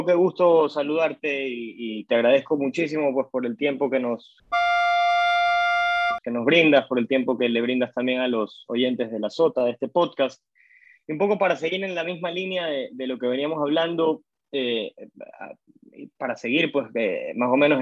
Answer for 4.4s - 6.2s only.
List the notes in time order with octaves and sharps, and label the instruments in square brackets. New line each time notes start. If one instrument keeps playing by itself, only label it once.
[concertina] F5 D6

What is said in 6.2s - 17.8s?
que nos brindas, por el tiempo que le brindas también a los oyentes de la Sota, de este podcast. Y un poco para seguir en la misma línea de, lo que veníamos hablando, eh, para seguir pues más o menos